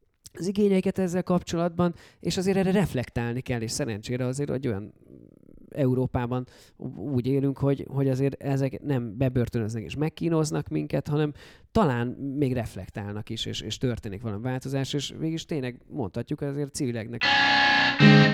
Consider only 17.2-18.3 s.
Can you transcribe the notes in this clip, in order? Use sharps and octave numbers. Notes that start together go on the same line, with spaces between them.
B3 C#4
D3 G#3 C4 D#4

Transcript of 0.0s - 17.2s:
az igényeiket ezzel kapcsolatban, és azért erre reflektálni kell, és szerencsére azért egy olyan Európában úgy élünk, hogy, hogy azért ezek nem bebörtönöznek és megkínoznak minket, hanem talán még reflektálnak is, és, és történik valami változás, és mégis tényleg mondhatjuk, azért civileknek